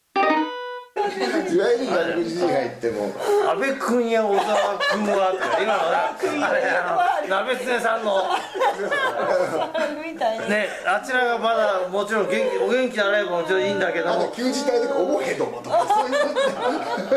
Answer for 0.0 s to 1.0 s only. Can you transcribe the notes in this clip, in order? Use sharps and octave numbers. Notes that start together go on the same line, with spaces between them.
G4
D#5
D#4
B4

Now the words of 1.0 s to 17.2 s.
いわゆるっても。安倍君や小沢君はって今のねあれあの鍋つねさんの。ねあちらがまだもちろん元気お元気であればもちろんいいんだけども。旧字体とか思えどもとかそういうこ